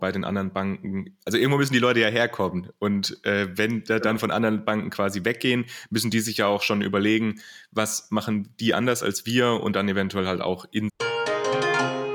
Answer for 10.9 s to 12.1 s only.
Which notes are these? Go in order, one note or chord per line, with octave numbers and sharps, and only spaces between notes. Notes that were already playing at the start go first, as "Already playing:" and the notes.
A#2 A#4
G#3 D#4
C4
D#3
F4
A#4
C3 G#4